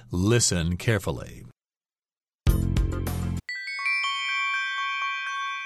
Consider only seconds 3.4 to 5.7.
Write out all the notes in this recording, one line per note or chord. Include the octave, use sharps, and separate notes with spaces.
B6
G6
C#7
C#6
D7
C#6 G7
G6
G6
C#6
C#6
G6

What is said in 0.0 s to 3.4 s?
listen carefully.